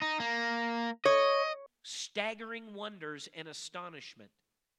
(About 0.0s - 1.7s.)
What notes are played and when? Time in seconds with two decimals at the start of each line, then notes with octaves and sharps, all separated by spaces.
0.02 D#4
0.20 A#3
1.05 C#5 D#5